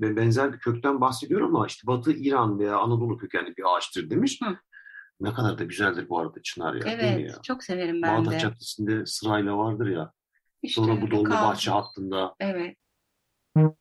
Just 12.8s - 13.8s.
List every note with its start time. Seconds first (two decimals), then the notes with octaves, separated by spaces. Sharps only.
13.56 D#3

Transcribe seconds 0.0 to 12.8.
Benzer bir kökten bahsediyor ama işte Batı İran veya Anadolu kökenli bir ağaçtır demiş. Hı. Ne kadar da güzeldir bu arada çınar ya. Evet, değil mi ya? çok severim ben Bağdat de. Bağdat Caddesi'nde sırayla vardır ya. İşte, Sonra bu Dolma Bahçe hattında. Evet.